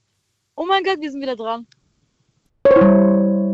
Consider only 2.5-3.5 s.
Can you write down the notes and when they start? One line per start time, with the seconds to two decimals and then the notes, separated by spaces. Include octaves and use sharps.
2.65 C#5
2.71 C5
2.76 E4
2.81 G3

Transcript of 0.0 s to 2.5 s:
Oh mein Gott, wir sind wieder dran.